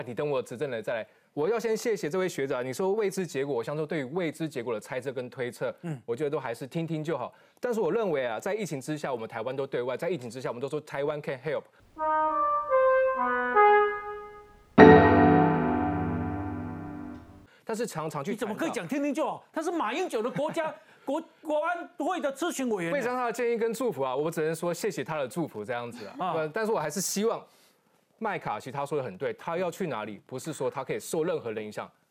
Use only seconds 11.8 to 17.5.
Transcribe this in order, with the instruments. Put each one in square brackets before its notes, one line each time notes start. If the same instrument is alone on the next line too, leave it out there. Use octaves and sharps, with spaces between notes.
[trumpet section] D#4
D5
C5
B3
G#4
[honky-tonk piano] E2 G2 F#4 A4 A#6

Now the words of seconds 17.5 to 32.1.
但是常常去，你怎么可以讲听听就好？他是马英九的国家 国国安会的咨询委员，非常他的建议跟祝福啊，我只能说谢谢他的祝福这样子啊。但是我还是希望麦卡锡他说的很对，他要去哪里，不是说他可以受任何人影响。